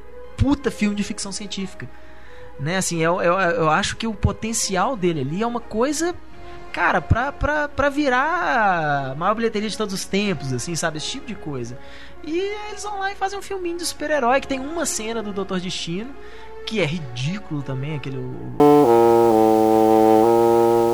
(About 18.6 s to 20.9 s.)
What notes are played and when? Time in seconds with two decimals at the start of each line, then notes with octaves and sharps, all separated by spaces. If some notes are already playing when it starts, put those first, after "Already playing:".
Already playing: D3
18.85 A#2
19.31 A2
20.24 A#2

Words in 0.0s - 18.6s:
puta filme de ficção científica. Né, assim, eu, eu, eu acho que o potencial dele ali é uma coisa. Cara, pra, pra, pra virar a maior bilheteria de todos os tempos, assim, sabe? Esse tipo de coisa. E eles vão lá e fazem um filminho de super-herói que tem uma cena do Doutor Destino, que é ridículo também, aquele